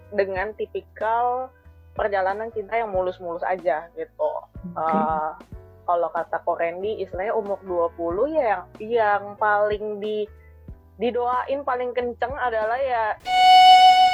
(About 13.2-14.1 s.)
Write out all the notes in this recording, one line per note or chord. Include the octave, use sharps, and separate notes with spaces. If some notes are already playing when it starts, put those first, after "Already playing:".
F#5